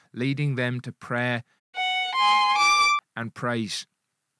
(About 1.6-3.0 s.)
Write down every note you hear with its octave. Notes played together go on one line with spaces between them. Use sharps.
F#5
G#5 C6
D6